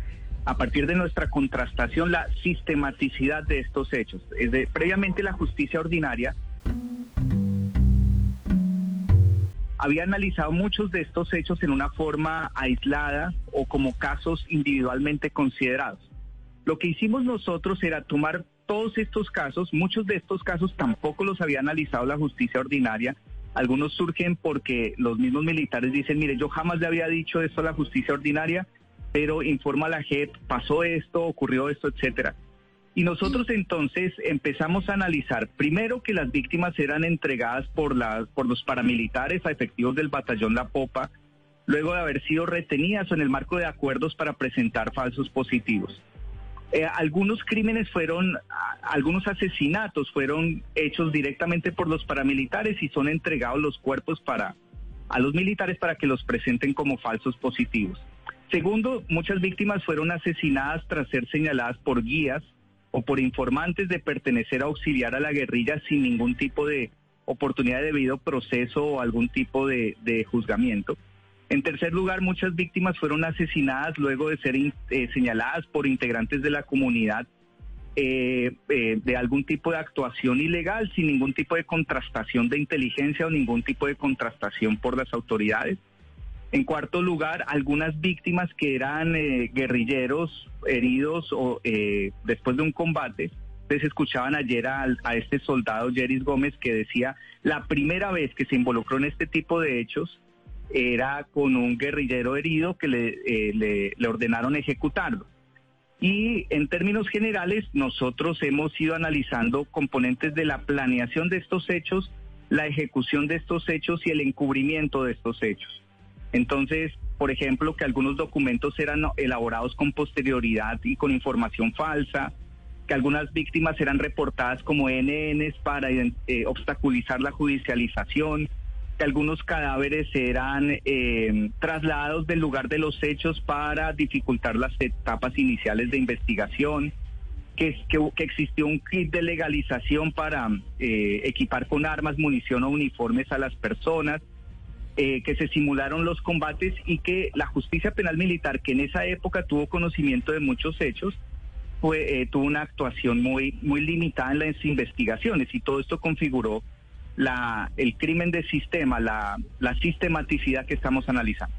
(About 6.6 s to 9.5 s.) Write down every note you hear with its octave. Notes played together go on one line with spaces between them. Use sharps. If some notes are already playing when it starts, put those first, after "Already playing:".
A#3 B3
G1 C3
G2 D3
B1 G2
F#3 G#3
F#2 A2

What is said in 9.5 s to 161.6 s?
había analizado muchos de estos hechos en una forma aislada o como casos individualmente considerados. Lo que hicimos nosotros era tomar todos estos casos, muchos de estos casos tampoco los había analizado la justicia ordinaria, algunos surgen porque los mismos militares dicen, mire, yo jamás le había dicho esto a la justicia ordinaria, pero informa la JEP, pasó esto, ocurrió esto, etcétera. Y nosotros entonces empezamos a analizar, primero que las víctimas eran entregadas por, las, por los paramilitares a efectivos del batallón La Popa, luego de haber sido retenidas en el marco de acuerdos para presentar falsos positivos. Eh, algunos crímenes fueron, algunos asesinatos fueron hechos directamente por los paramilitares y son entregados los cuerpos para, a los militares para que los presenten como falsos positivos. Segundo, muchas víctimas fueron asesinadas tras ser señaladas por guías o por informantes de pertenecer a auxiliar a la guerrilla sin ningún tipo de oportunidad de debido proceso o algún tipo de, juzgamiento. En tercer lugar, muchas víctimas fueron asesinadas luego de ser eh, señaladas por integrantes de la comunidad eh, eh, de algún tipo de actuación ilegal sin ningún tipo de contrastación de inteligencia o ningún tipo de contrastación por las autoridades. En cuarto lugar, algunas víctimas que eran eh, guerrilleros heridos o eh, después de un combate. Ustedes escuchaban ayer a, este soldado Jeris Gómez que decía la primera vez que se involucró en este tipo de hechos era con un guerrillero herido que eh, le ordenaron ejecutarlo. Y en términos generales, nosotros hemos ido analizando componentes de la planeación de estos hechos, la ejecución de estos hechos y el encubrimiento de estos hechos. Entonces, por ejemplo, que algunos documentos eran elaborados con posterioridad y con información falsa, que algunas víctimas eran reportadas como NNs para eh, obstaculizar la judicialización, que algunos cadáveres eran eh, trasladados del lugar de los hechos para dificultar las etapas iniciales de investigación, que, existió un kit de legalización para eh, equipar con armas, munición o uniformes a las personas, eh, que se simularon los combates y que la justicia penal militar, que en esa época tuvo conocimiento de muchos hechos, fue, eh, tuvo una actuación muy, muy limitada en las investigaciones y todo esto configuró la, el crimen de sistema, la, la sistematicidad que estamos analizando.